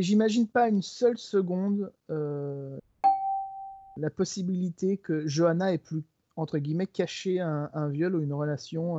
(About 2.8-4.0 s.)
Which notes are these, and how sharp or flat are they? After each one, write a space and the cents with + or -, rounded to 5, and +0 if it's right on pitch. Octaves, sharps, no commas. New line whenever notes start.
G5 -10